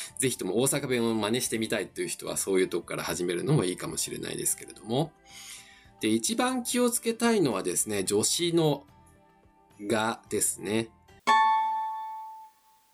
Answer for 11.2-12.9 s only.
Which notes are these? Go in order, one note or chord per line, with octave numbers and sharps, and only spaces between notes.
A5 C#6